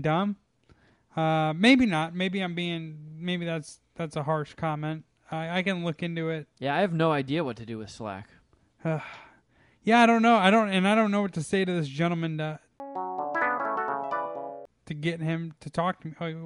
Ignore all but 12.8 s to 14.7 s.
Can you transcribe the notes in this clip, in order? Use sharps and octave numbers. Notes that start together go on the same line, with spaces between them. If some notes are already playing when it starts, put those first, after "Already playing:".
Already playing: C#4
F#3
D3
E4
C#3 B3 D4
C#4 E4
A3
F#4 A4
C#3
E5
E3 B4 D5
C#3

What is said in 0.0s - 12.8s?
dumb. Uh, maybe not. Maybe I'm being. Maybe that's that's a harsh comment. I, I can look into it. Yeah, I have no idea what to do with Slack. Uh, Yeah, I don't know. I don't, and I don't know what to say to this gentleman to